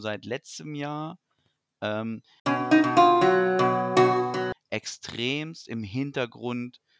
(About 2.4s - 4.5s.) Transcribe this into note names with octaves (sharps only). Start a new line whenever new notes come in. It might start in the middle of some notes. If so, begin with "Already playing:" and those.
B2 C#4
D#4
B2
F4
F#3
B2
B2 F#4
F#3